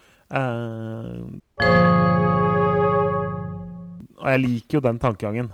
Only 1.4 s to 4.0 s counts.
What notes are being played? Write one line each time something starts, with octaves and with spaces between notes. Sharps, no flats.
G1 A#2 F3 G#4 C5 C#5